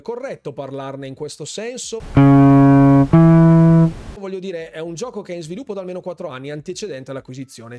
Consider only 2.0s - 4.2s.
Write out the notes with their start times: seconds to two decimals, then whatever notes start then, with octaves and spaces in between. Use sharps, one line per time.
2.17 C#3
3.13 E3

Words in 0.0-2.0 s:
È corretto parlarne in questo senso?